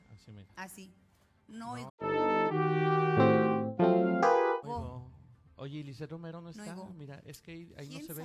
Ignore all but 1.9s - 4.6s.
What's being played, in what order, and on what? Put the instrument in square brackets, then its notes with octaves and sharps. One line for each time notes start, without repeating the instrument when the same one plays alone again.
[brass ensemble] G1 D#4 A4
D#3 F#4 G4
[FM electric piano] A2 C4
[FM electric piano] F3 A3 C4 [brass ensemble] F#3 F5
[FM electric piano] F4 G4 G#4 [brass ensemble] A#4 B4